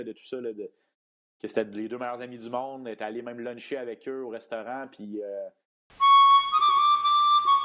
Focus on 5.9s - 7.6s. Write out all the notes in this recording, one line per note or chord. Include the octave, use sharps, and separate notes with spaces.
C#6
D#6
D6
C#6
D6
D6
C#6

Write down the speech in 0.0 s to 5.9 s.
de tout ça, de, que c'était les deux meilleurs amis du monde, est allé même luncher avec eux au restaurant, puis euh,